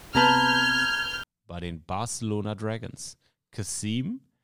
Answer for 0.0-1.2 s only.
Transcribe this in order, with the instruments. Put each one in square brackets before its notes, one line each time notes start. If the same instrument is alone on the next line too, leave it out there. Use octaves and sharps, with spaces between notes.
[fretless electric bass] C3 B3 [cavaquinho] B4 A5 A#5 [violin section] F6 G6 [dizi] G#6